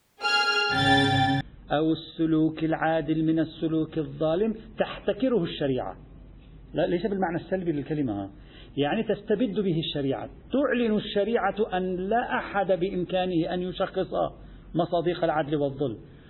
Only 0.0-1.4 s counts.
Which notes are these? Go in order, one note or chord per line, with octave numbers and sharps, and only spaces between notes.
G#4 G#5 F6 G#6
G#1 C#3 G5 A6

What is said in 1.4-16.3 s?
أو السلوك العادل من السلوك الظالم تحتكره الشريعة. لا ليس بالمعنى السلبي للكلمة. يعني تستبد به الشريعة. تعلن الشريعة أن لا أحد بإمكانه أن يشخص مصادق العدل والظلم.